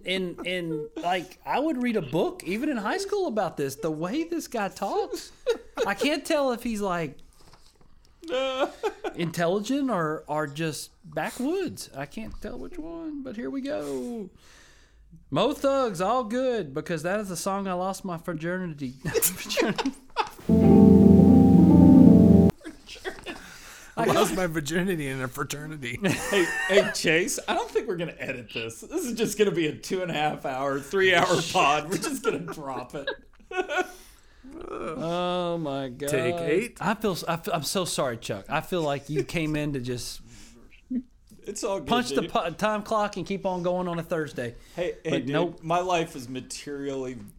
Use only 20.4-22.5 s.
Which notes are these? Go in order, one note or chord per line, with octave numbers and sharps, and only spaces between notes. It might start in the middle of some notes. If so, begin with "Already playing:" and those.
F2 A3
G3
F2 A3
G3
F3 A3
F2 G3 A#3
F3 C4
G3 A#3
F3
F2 D#4
F2 D4
C4
F2
A#3
F2 A3
F2 G3
G3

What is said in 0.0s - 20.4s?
in in like I would read a book even in high school about this. The way this guy talks, I can't tell if he's like intelligent or or just backwoods. I can't tell which one. But here we go. Mo Thugs, all good because that is the song I lost my virginity.